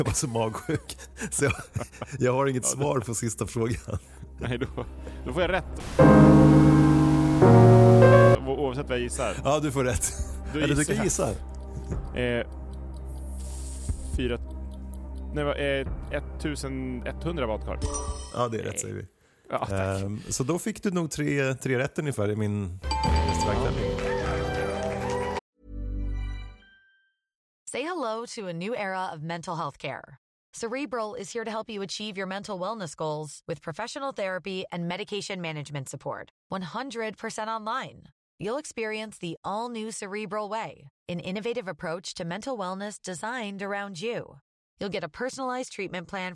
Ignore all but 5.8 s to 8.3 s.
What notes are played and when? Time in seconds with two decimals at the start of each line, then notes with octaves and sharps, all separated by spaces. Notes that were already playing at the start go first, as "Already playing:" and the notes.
5.99 D2 C3 D#3 G#3 C5
7.42 A#2 F#3 A#3
8.02 C5
8.12 C#5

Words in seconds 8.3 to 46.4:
oavsett vad jag gissar. Ja, du får rätt. Då Eller du kan gissa. Eh, fyra... Nej, eh, 1100 badkar. Ja, det är rätt säger vi. Ja, tack. Ehm, så då fick du nog tre, tre rätt ungefär i min restaurangtävling. Say hello to a new era of mental health care. Cerebral is here to help you achieve your mental wellness goals with professional therapy and medication management support. 100% online. You'll experience the all new Cerebral Way, an innovative approach to mental wellness designed around you. You'll get a personalized treatment plan